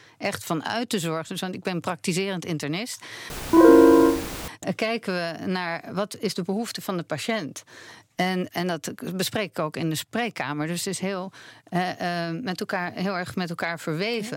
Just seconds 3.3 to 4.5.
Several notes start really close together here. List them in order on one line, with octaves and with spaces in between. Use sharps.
E4 F4 C5 A#4 C#4